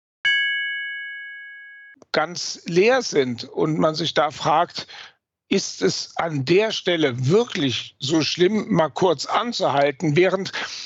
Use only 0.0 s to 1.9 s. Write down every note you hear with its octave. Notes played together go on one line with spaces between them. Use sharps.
G#6 C#7 F#7